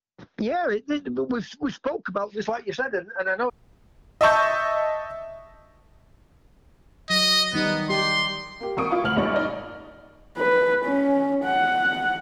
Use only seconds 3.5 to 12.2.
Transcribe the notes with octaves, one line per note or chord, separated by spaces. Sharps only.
D#5 E5 A5 C#6 G6
F#3 D#5
D#3 G3 B3 D#4
G4 C6
A#3 G4
G#1 A#3 C#6 D#6 D7
E4 F4 C#6
D2 C#5 F6 F#7
A#1 G3 D#4 D5 C#6
D#4 D5 D#5
B4
C#4
F#5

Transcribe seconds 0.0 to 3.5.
Yeah, it, it, we we spoke about this, like you said, and, and I know